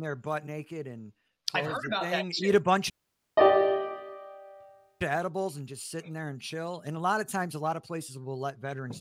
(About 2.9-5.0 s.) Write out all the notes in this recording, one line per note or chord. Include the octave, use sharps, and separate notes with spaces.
G4 D5 D#5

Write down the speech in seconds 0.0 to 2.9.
in there butt naked and I've heard the about that thing, too. eat a bunch